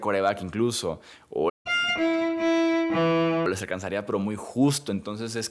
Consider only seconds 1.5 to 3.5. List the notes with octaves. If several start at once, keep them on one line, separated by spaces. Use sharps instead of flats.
F5
E4
E4
E3